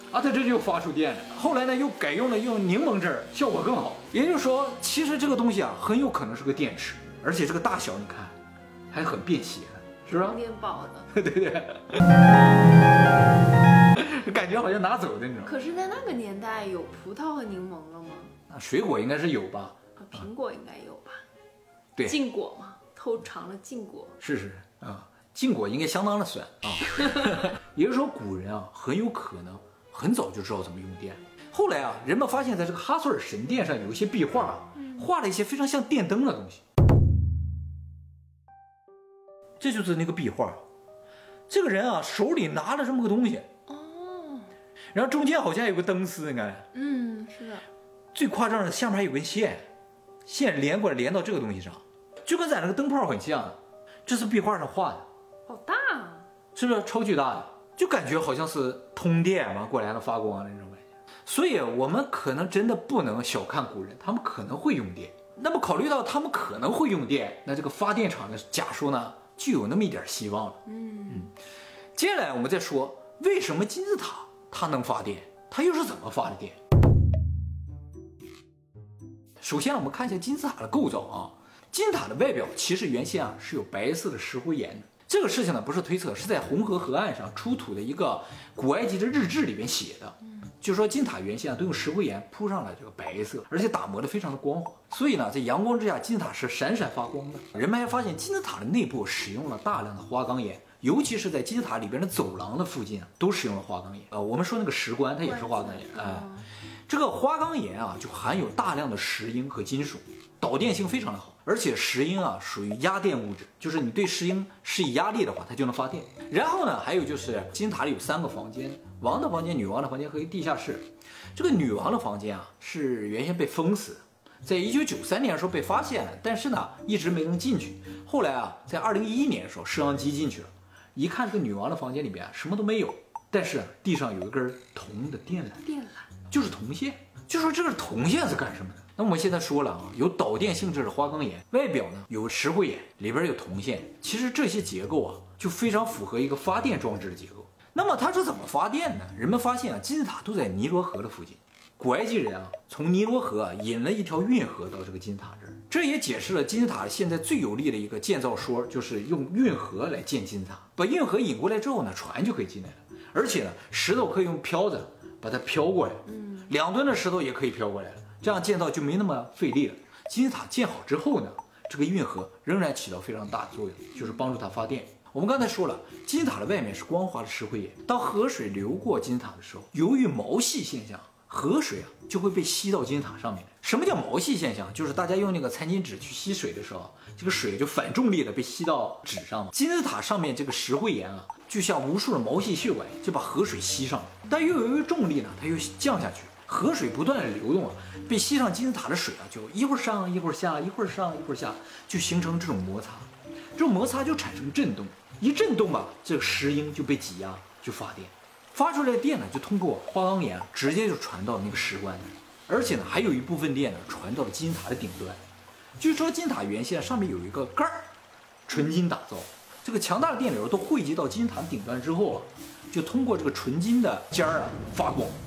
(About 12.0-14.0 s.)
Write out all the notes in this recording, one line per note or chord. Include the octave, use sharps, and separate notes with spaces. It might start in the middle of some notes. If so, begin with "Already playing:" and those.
Already playing: E3 F3 C#4 F5
C3 G5
G#5
G#3
A#5
C#4
E3
G5
C3 G#5
G5
G3
F5
A#2
F3
A#2 A#5
G#5
C4 A#5